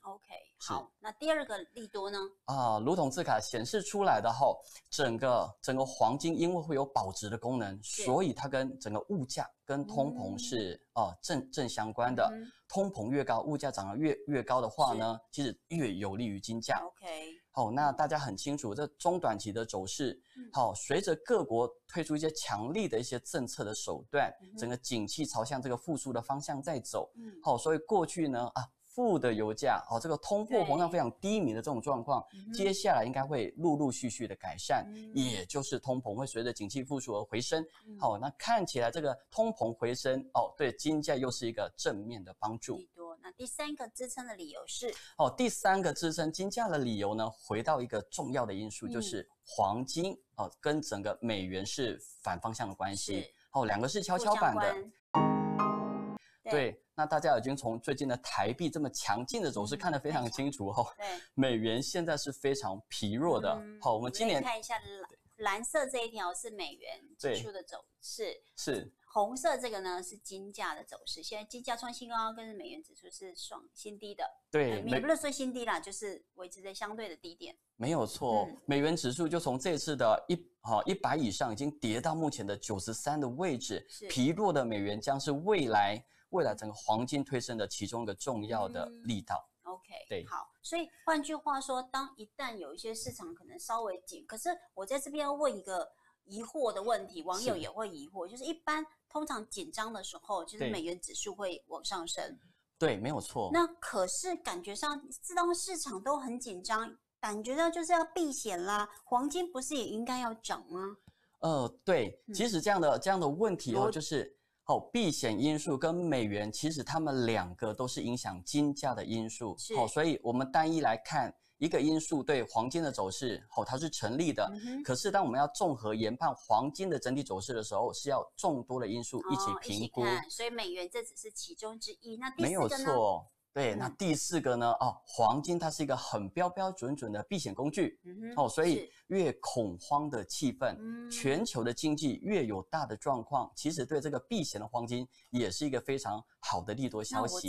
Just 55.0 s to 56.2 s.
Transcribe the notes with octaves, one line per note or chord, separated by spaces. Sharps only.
F2 D#3 G#3 A#5 C#6
C6 D#6